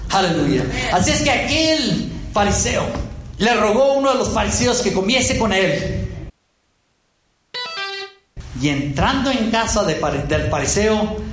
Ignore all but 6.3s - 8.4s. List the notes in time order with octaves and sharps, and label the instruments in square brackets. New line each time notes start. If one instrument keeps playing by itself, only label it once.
[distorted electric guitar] B4
E5
G4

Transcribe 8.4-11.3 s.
Y entrando en casa del fariseo,